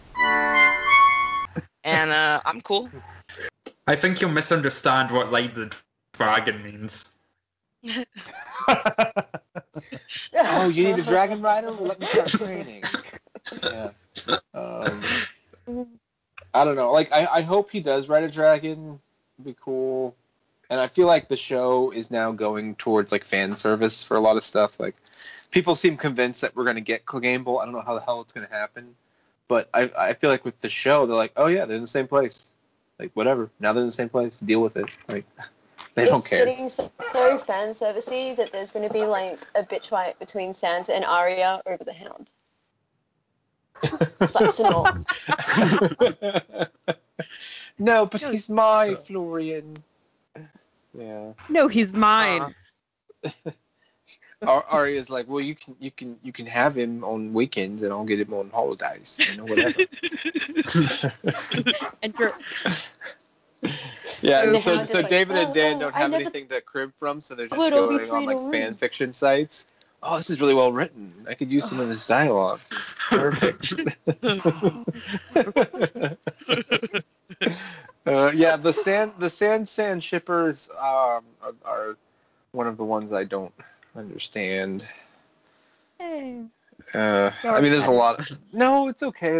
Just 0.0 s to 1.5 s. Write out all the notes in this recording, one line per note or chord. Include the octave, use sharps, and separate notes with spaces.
A3 D4 F#4 B5
C6
C#6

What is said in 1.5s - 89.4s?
and uh, I'm cool. I think you'll misunderstand what like the dragon means. oh, you need a dragon rider? Well, let me start training. Yeah. Um, I don't know. Like, I, I hope he does ride a dragon. It'd be cool. And I feel like the show is now going towards like fan service for a lot of stuff. Like, people seem convinced that we're going to get Clegane I don't know how the hell it's going to happen, but I I feel like with the show, they're like, oh yeah, they're in the same place. Like, whatever. Now they're in the same place. Deal with it. Like, they don't it's care. getting so, so fan servicey that there's going to be like a bitch fight between Sansa and Arya over the Hound. Slaps and all. no, but he's my Florian. Yeah. No, he's mine. Uh, Ar- Arya's like, well, you can, you can, you can have him on weekends, and I'll get him on holidays. You know, whatever. And Dr- yeah. And and so, so like, David and "Oh, Dan oh, don't have never anything to crib from, so they're just be going on like fan fiction sites. Oh, this is really well written. I could use some of this dialogue. Perfect. uh, yeah, the sand the sand sand shippers um, are, are one of the ones I don't understand. Hey. Uh, I mean, there's a lot. no, it's okay.